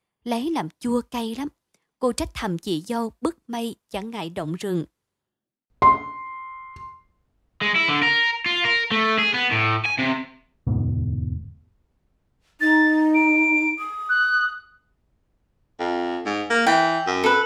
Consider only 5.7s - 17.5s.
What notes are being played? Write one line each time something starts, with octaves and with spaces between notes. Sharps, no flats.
C6
G#3
E4
D3
A#4
F4
A#4
A3
G#4
B3
A2
G#5
C3
E1 D2 G#2 B2
D#4 A6
D7
D#6
F#6
F2
G#2
A#3
E3 G5
F#2
A4 B4